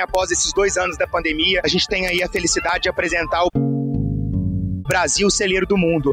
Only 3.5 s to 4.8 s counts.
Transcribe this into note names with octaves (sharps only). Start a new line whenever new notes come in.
C#3 A#3
G#1
F#2